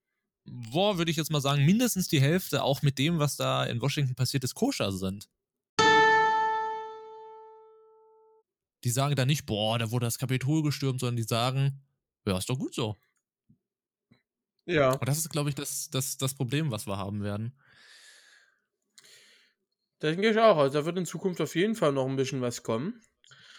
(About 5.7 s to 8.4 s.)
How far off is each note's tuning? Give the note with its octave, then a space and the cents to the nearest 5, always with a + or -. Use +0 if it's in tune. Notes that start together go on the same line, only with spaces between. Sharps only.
A4 +0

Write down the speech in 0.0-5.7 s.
boah, würde ich jetzt mal sagen, mindestens die Hälfte auch mit dem, was da in Washington passiert ist, koscher sind.